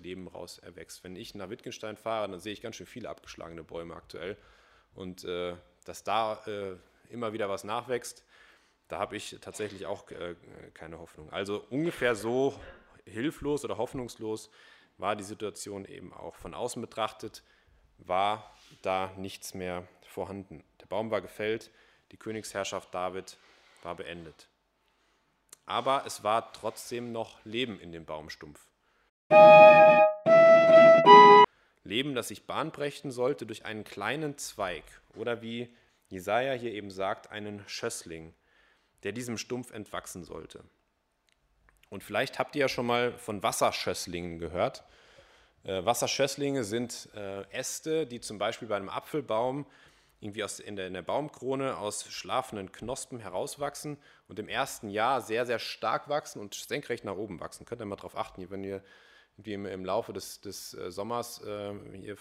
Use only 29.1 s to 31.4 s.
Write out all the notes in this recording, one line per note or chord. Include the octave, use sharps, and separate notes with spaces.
D#5 G#5
E5
E5
G#4 B5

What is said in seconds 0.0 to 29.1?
Leben raus erwächst. Wenn ich nach Wittgenstein fahre, dann sehe ich ganz schön viele abgeschlagene Bäume aktuell. Und äh, dass da äh, immer wieder was nachwächst, da habe ich tatsächlich auch äh, keine Hoffnung. Also ungefähr so hilflos oder hoffnungslos war die Situation eben auch. Von außen betrachtet war da nichts mehr vorhanden. Der Baum war gefällt, die Königsherrschaft David war beendet aber es war trotzdem noch Leben in dem Baumstumpf.